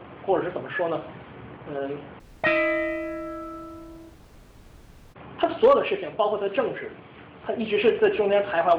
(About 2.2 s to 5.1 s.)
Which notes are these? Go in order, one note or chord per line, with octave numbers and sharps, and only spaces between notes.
E4 D#5